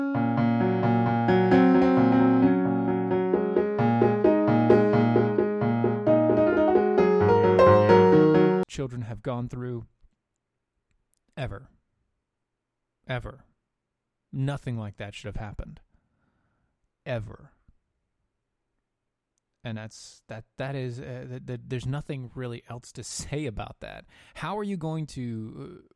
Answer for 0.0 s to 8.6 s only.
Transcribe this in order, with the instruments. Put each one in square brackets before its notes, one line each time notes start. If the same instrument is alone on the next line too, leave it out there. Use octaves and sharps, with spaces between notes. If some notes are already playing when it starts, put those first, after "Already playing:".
Already playing: [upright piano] C#4
A#2
A#2
F#3
A#2
A#2
F#3
F#3 C4
F#3
C4
A#2
C4
F#3
F#3 C#4
A#2
F#3
F#3
G#3
G#3
A#2
G#3
G#3 D#4
A#2
G#3
A#2
G#3
G#3
A#2
G#3
A#2 D#4
G#3
D#4
F4
G#3 D#4
F#4
G#3
F#3 G#4
G#2
A#4
F#3
C5
G#2
F#3 A#4
D#3
F#3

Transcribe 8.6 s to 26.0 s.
children have gone through ever. Ever. Nothing like that should have happened. Ever. And that's that that is uh, that, that there's nothing really else to say about that. How are you going to